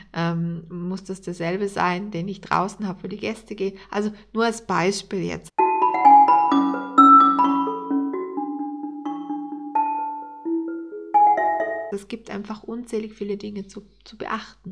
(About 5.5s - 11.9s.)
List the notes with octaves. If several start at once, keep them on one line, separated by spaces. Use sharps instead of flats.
F#4 A5
F#4 B5
F#5
C#4 G#5
B4 B5
C#4 D6
B4
C#4 E6
C#4 D6
B5
C#4 C#6
A4
C#4
F#4
D4
D4
D4
D4 C#6
D4
D4
B4 A5
B4
B4
E4
B4
G#4
A4 G#5
F#5
F#4 E5
A4 E5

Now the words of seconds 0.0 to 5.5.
Ähm, muss das derselbe sein, den ich draußen habe, wo die Gäste gehen? Also nur als Beispiel jetzt.